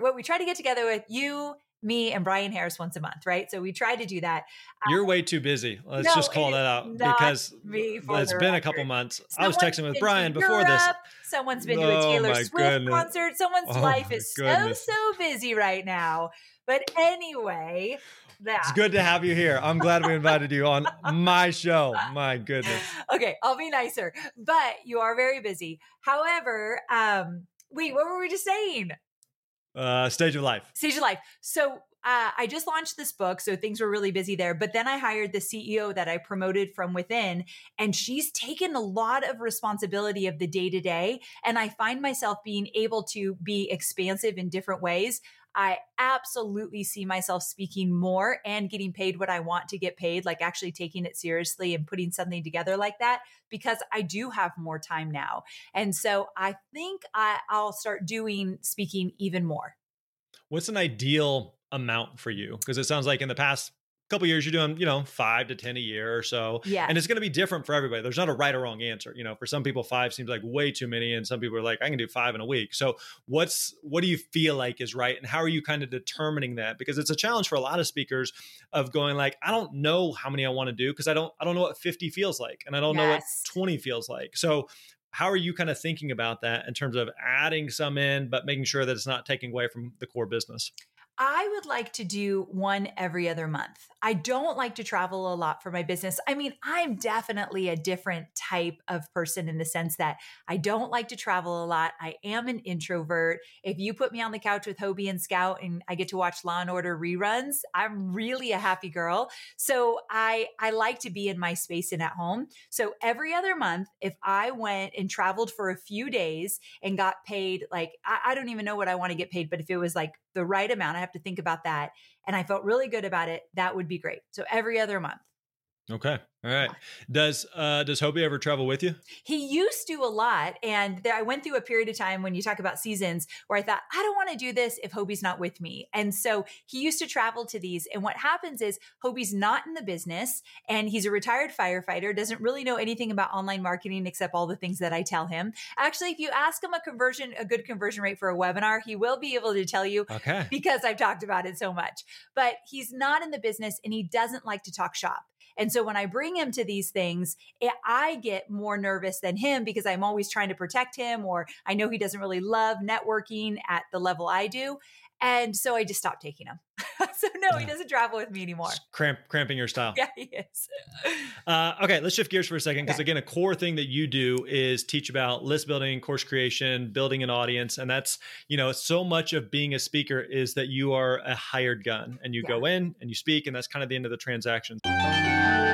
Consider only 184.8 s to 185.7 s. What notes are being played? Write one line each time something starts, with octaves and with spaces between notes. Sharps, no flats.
F#2 G5
D#3 A5
G5
F#2 F#5
A3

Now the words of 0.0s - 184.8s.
Well, we try to get together with you me and Bryan Harris once a month, right? So we try to do that. You're way too busy. Let's no, just call that out because it's been a couple months. Someone's I was texting with Bryan before this. Someone's been oh, to a oh Taylor Swift goodness. concert. Someone's oh, life is goodness. so so busy right now. But anyway, that. It's good to have you here. I'm glad we invited you on my show. My goodness. Okay, I'll be nicer. But you are very busy. However, um, wait, what were we just saying? Uh, stage of life. Stage of life. So uh, I just launched this book, so things were really busy there. But then I hired the CEO that I promoted from within, and she's taken a lot of responsibility of the day to day. And I find myself being able to be expansive in different ways. I absolutely see myself speaking more and getting paid what I want to get paid, like actually taking it seriously and putting something together like that because I do have more time now. And so I think I, I'll start doing speaking even more. What's an ideal amount for you? Because it sounds like in the past couple years you're doing you know five to ten a year or so. Yeah. And it's going to be different for everybody. There's not a right or wrong answer. You know for some people five seems like way too many and some people are like i can do five in a week. So what's what do you feel like is right and how are you kind of determining that? Because it's a challenge for a lot of speakers of going like i don't know how many i want to do because i don't i don't know what 50 feels like and i don't yes. know what 20 feels like. So how are you kind of thinking about that in terms of adding some in but making sure that it's not taking away from the core business I would like to do one every other month. I don't like to travel a lot for my business. I mean, I'm definitely a different type of person in the sense that I don't like to travel a lot. I am an introvert. If you put me on the couch with Hobie and Scout and I get to watch Law and Order reruns, I'm really a happy girl. So I I like to be in my space and at home. So every other month, if I went and traveled for a few days and got paid like I, I don't even know what I want to get paid, but if it was like the right amount. I have to think about that. And I felt really good about it. That would be great. So every other month. Okay. All right. Does uh does Hobie ever travel with you? He used to a lot. And there, I went through a period of time when you talk about seasons where I thought, I don't want to do this if Hobie's not with me. And so he used to travel to these. And what happens is Hobie's not in the business and he's a retired firefighter, doesn't really know anything about online marketing except all the things that I tell him. Actually, if you ask him a conversion, a good conversion rate for a webinar, he will be able to tell you okay. because I've talked about it so much. But he's not in the business and he doesn't like to talk shop. And so when I bring him to these things, I get more nervous than him because I'm always trying to protect him or I know he doesn't really love networking at the level I do. And so I just stopped taking him. so no, he doesn't travel with me anymore. Cramp, cramping your style. Yeah, he is. uh, okay, let's shift gears for a second because okay. again, a core thing that you do is teach about list building, course creation, building an audience, and that's you know so much of being a speaker is that you are a hired gun and you yeah. go in and you speak, and that's kind of the end of the transaction.